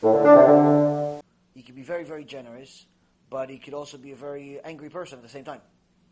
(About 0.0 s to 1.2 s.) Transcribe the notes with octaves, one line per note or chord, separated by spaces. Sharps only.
A2
D3
D4
C3
D3